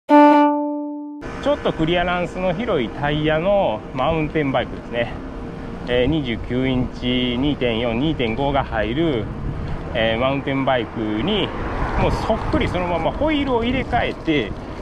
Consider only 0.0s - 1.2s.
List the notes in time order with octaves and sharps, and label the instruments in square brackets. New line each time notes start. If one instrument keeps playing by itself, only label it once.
[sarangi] D4